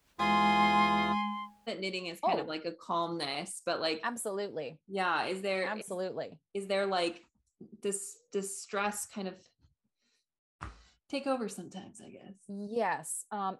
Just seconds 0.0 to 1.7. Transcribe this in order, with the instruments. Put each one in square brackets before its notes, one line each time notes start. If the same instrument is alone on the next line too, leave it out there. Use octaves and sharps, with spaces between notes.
[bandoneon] E2 F4 D#6 [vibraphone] G#3 [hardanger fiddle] G#5 [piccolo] C6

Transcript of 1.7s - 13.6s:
that knitting is kind of Oh. like a calmness, but like Absolutely. yeah, is there Absolutely. is there like this distress kind of take over sometimes, I guess. Yes. Um,